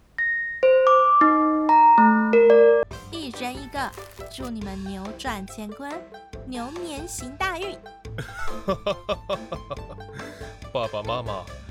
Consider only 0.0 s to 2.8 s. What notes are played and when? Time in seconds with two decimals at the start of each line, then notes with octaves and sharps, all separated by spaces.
0.18 A#6
0.63 C5
0.87 D6
1.21 D#4
1.69 A#5
1.98 A3
2.33 A#4
2.50 D5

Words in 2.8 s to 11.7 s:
一人一个，祝你们扭转乾坤，牛年行大运。爸爸妈妈